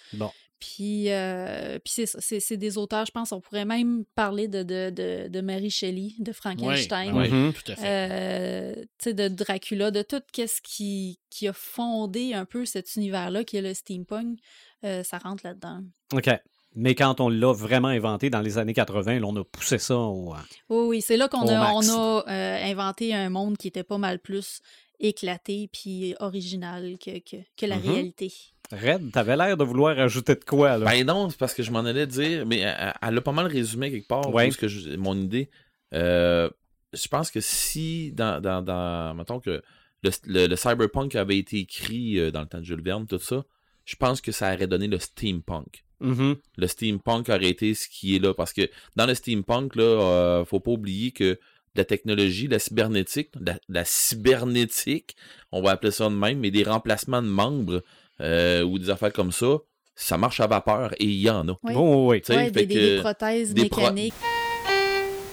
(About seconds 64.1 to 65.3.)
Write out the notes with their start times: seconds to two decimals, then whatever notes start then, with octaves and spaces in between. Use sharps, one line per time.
64.22 A#4
64.65 G4